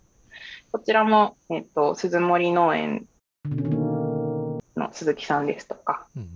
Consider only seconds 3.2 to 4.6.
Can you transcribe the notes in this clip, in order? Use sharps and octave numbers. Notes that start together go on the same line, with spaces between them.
D3
B2
C#4
D#3
A#3